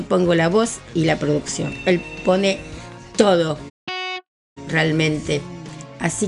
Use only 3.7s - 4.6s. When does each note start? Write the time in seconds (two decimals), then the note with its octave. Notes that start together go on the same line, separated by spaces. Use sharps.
3.88 F#4